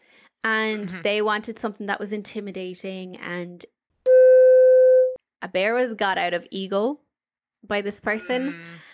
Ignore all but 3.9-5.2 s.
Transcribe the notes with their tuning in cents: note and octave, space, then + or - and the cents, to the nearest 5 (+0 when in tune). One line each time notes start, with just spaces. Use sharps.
C5 -35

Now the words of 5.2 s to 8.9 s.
a Bear was got out of ego by this person, mm.